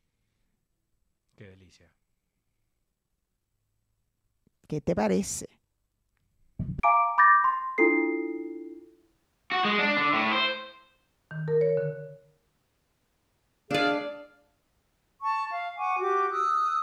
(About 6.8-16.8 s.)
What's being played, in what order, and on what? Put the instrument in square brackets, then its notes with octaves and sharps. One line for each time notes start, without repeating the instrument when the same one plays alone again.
[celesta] F5 G#5 A#5 D6 D7
B5 D6 G6 A6 A#6
C6
D4 E4 F4 A4 C7
[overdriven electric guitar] F#4
G#3
D4
D3
A2
C5
[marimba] D#3
A#4
C#5
D3
[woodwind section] G#3 G#4 F5 [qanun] D4 D5
[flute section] A5 C#6
F5
F#5 G#5 C#6 D6
F#4 G4 D6
D#6 E6 F#6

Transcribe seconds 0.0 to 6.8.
qué delicia. ¿Qué te parece?